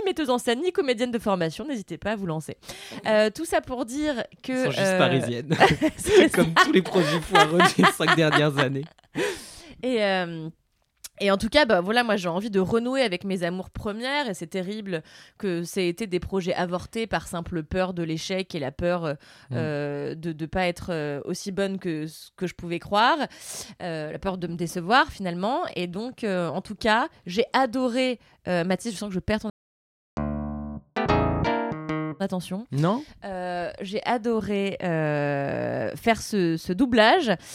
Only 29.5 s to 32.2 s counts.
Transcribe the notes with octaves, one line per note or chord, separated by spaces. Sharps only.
D2
A3 B3 G4
A1 E2 C#3 D#4 G#4 E5
A#3 D4 E4 A#4
D#3
D#3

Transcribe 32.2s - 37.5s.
attention. Non j'ai adoré faire ce, ce doublage.